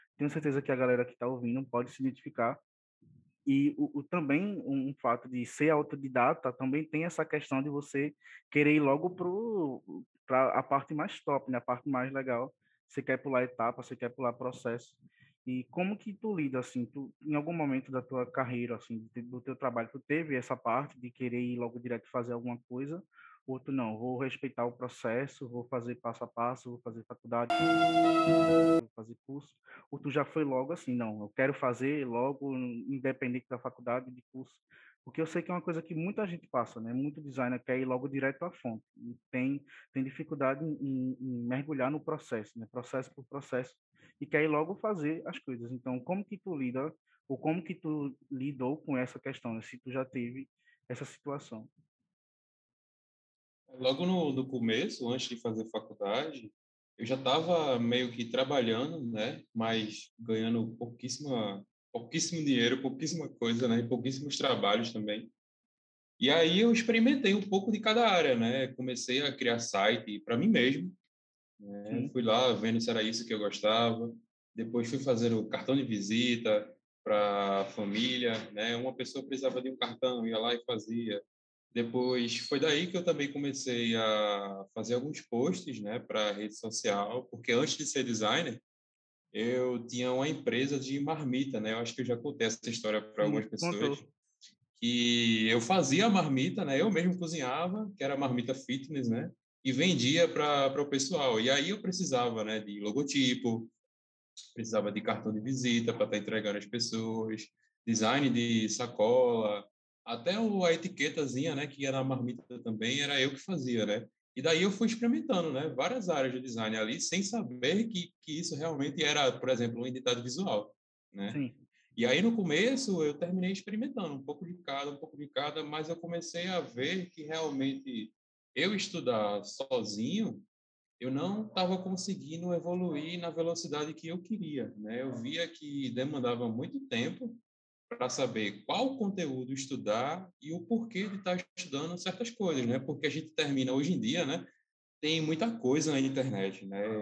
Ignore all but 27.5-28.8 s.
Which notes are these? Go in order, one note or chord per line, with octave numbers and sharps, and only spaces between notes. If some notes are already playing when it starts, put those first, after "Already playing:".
Already playing: E4 F5
E3
E4
E4 E5
E3
B4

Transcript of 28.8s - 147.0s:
vou fazer curso, ou tu já foi logo assim, não, eu quero fazer logo independente da faculdade, de curso, porque eu sei que é uma coisa que muita gente passa, né? Muito designer quer ir logo direto à fonte. Tem, tem dificuldade em, em, mergulhar no processo, né? Processo por processo. E quer ir logo fazer as coisas. Então, como que tu lida, ou como que tu lidou com essa questão, né? Se tu já teve essa situação. Logo no, no começo, antes de fazer faculdade, eu já estava meio que trabalhando, né? Mas ganhando pouquíssima pouquíssimo dinheiro, pouquíssima coisa, né? E pouquíssimos trabalhos também. E aí eu experimentei um pouco de cada área, né? Comecei a criar site para mim mesmo. Né? Fui lá vendo se era isso que eu gostava. Depois fui fazer o cartão de visita para a família, né? Uma pessoa precisava de um cartão, ia lá e fazia. Depois foi daí que eu também comecei a fazer alguns posts, né, para rede social, porque antes de ser designer, eu tinha uma empresa de marmita, né? Eu acho que eu já contei essa história para algumas pessoas. Que eu fazia a marmita, né? Eu mesmo cozinhava, que era marmita fitness, né? E vendia para o pessoal. E aí eu precisava, né, de logotipo, precisava de cartão de visita para estar tá entregando às pessoas, design de sacola, até a etiquetazinha, né, que era na marmita também, era eu que fazia, né? E daí eu fui experimentando, né, várias áreas de design ali, sem saber que, que isso realmente era, por exemplo, uma identidade visual, né? Sim. E aí no começo eu terminei experimentando um pouco de cada, um pouco de cada, mas eu comecei a ver que realmente eu estudar sozinho, eu não estava conseguindo evoluir na velocidade que eu queria, né? Eu via que demandava muito tempo para saber qual conteúdo estudar e o porquê de estar tá estudando certas coisas, né? Porque a gente termina hoje em dia, né? Tem muita coisa na internet, né?